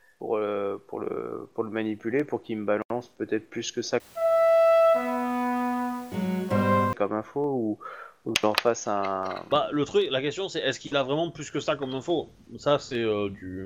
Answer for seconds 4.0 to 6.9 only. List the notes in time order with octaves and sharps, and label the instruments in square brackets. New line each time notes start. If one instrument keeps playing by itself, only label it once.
[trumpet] E5
B3
[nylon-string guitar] F#3 G#3 F#4
[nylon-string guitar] G#2 B2 G3 [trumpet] C5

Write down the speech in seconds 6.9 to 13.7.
comme info ou ou que j'en fasse un Bah, le truc, la question c'est est-ce qu'il a vraiment plus que ça comme info? Ça, c'est euh, du.